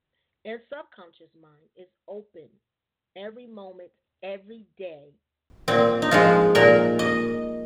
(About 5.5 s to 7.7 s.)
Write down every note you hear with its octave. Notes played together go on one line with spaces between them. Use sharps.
A#2 C4
D#4
F3 G#3 F4
A#2 A#4
D#5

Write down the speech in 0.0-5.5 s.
and subconscious mind is open every moment, every day,